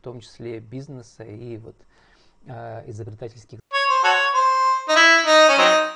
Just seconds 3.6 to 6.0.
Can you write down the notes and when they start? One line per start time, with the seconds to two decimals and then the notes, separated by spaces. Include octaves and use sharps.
3.73 C#5
3.89 C5
4.04 F#4 A4 C#5
4.34 C5
4.89 D#4
4.96 E4
5.26 D#4
5.49 C#4
5.58 F#3 C4 D#4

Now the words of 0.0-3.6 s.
том числе бизнеса и вот изобретательских